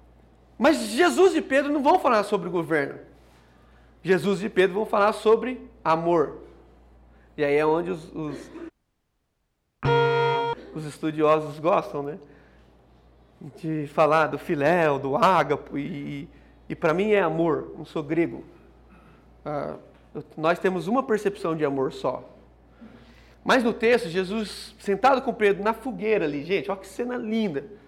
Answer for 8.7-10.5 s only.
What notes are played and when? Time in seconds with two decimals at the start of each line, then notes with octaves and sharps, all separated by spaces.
9.85 C#3 A#4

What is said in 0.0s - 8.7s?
Mas Jesus e Pedro não vão falar sobre governo. Jesus e Pedro vão falar sobre amor. E aí é onde os, os,